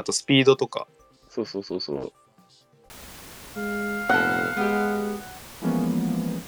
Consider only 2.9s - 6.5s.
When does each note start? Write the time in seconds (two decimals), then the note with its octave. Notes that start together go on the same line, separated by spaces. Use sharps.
3.56 G#3 F5
4.09 F1 A#2 B3 A4 F#5
4.57 G#3 B3 G4
5.62 E3 F3 G#3 A#3 B3 C#4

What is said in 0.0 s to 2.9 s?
あと、スピードとか。そうそうそうそう。